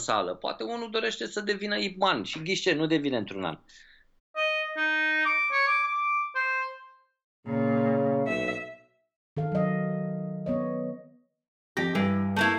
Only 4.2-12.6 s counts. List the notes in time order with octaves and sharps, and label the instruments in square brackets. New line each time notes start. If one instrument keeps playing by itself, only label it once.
[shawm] D#5
D#4
D6
C#5
D6
D6
C5
[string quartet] A#2 [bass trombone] C#3
[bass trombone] B1 [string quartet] E5
[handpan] D#3 A4 F5
F#3 D#5
B3 C#5 D#5
[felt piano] F2 A#6 [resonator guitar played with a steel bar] G4
[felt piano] G2 G3 [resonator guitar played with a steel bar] E3
[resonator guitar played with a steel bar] A3 A#3 E4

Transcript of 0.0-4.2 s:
sală. Poate unul dorește să devină iman și ghișe, nu devine într-un an.